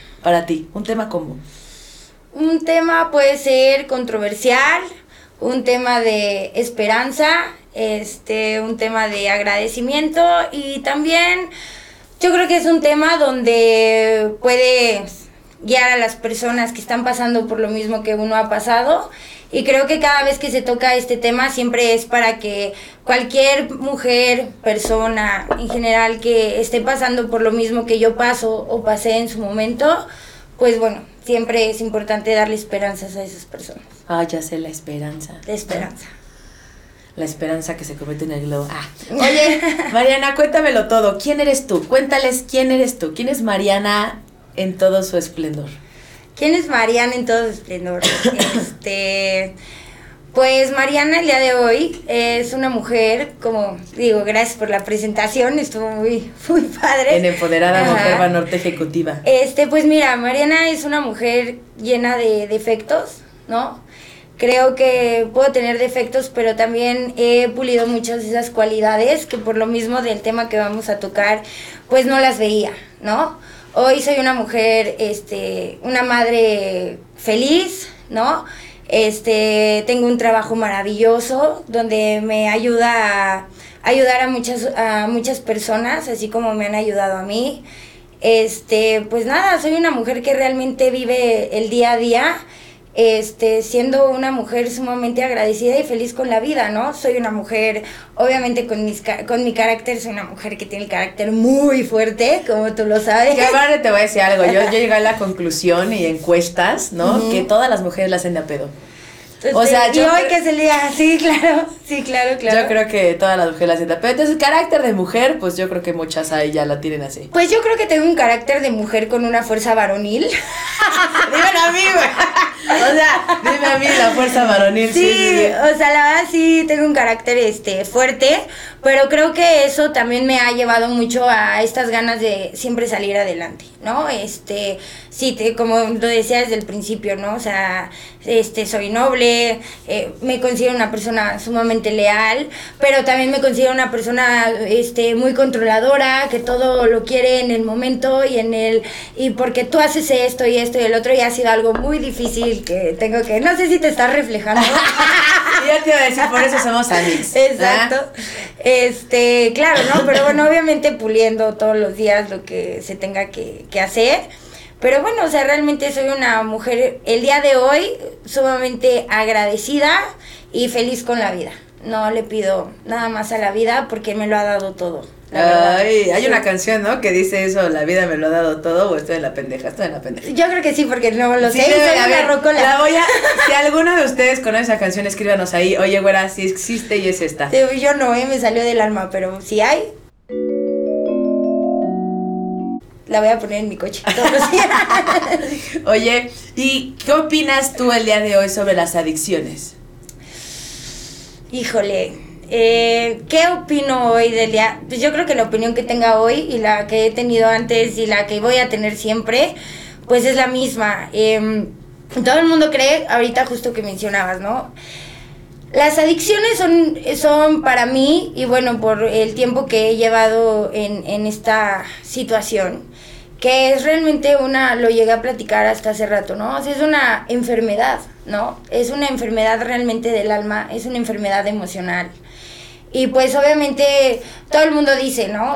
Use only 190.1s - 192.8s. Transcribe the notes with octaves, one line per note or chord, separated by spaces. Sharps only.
A3 D4 F#4 B4
C#5
C#5
D#5
A3 C4 F4 D5
D#5
E5
F5
F#3 A#3 D#4 F#4 F#5
A#3 C#4 E4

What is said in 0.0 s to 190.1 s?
para ti? Un tema como. Un tema puede ser controversial, un tema de esperanza, este, un tema de agradecimiento y también yo creo que es un tema donde puede guiar a las personas que están pasando por lo mismo que uno ha pasado y creo que cada vez que se toca este tema siempre es para que cualquier mujer, persona en general que esté pasando por lo mismo que yo paso o pasé en su momento, pues bueno, siempre es importante darle esperanzas a esas personas. Ah, ya sé, la esperanza. De esperanza. La esperanza que se comete en el globo. Ah. Oye, Mariana, cuéntamelo todo. ¿Quién eres tú? Cuéntales quién eres tú. ¿Quién es Mariana en todo su esplendor? ¿Quién es Mariana en todo su esplendor? este, pues Mariana el día de hoy es una mujer, como digo, gracias por la presentación, estuvo muy, muy padre. En Empoderada Ajá. Mujer Banorte Ejecutiva. Este, pues mira, Mariana es una mujer llena de defectos, ¿no? Creo que puedo tener defectos, pero también he pulido muchas de esas cualidades que por lo mismo del tema que vamos a tocar, pues no las veía, ¿no? Hoy soy una mujer, este, una madre feliz, ¿no? Este, tengo un trabajo maravilloso donde me ayuda a ayudar a muchas, a muchas personas, así como me han ayudado a mí. Este, pues nada, soy una mujer que realmente vive el día a día, este, siendo una mujer sumamente agradecida y feliz con la vida, ¿no? Soy una mujer, obviamente con, mis, con mi carácter, soy una mujer que tiene el carácter muy fuerte, como tú lo sabes. Que aparte te voy a decir algo, yo, yo llegué a la conclusión y encuestas, ¿no? Que todas las mujeres la hacen de a pedo. Entonces, o sea, y yo hoy que es el día, sí, claro, sí, claro, claro. Yo creo que todas las mujeres la hacen de a pedo. Entonces, carácter de mujer, pues yo creo que muchas ahí ya la tienen así. Pues yo creo que tengo un carácter de mujer con una fuerza varonil. Dímelo a mí, güey. O sea, dime a mí la fuerza varonil. Sí, Sí, o sea, la verdad sí tengo un carácter este fuerte, pero creo que eso también me ha llevado mucho a estas ganas de siempre salir adelante, ¿no? Este, sí, te, como lo decía desde el principio, ¿no? O sea, este, soy noble, eh, me considero una persona sumamente leal, pero también me considero una persona, este, muy controladora, que todo lo quiere en el momento y en el, y porque tú haces esto y esto y el otro, y ha sido algo muy difícil y que tengo que, no sé si te estás reflejando. ya te iba a decir, por eso somos amigos. Exacto. Este, claro, ¿no? Pero bueno, obviamente puliendo todos los días lo que se tenga que, que hacer. Pero bueno, o sea, realmente soy una mujer el día de hoy sumamente agradecida y feliz con la vida. No le pido nada más a la vida porque me lo ha dado todo. Ay, hay Sí. una canción, ¿no? Que dice eso, la vida me lo ha dado todo, o estoy en la pendeja, estoy en la pendeja. Yo creo que sí, porque no lo Sí, sé. debe rocola. La voy a, si alguno de ustedes conoce esa canción, escríbanos ahí. Oye, güera, si existe y es esta. Sí, yo no, eh, me salió del alma, pero si hay,